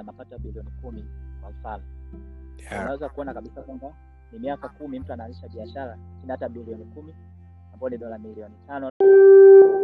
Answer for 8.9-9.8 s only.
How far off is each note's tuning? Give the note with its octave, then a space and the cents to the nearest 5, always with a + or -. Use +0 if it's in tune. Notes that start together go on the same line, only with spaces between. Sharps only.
G4 -10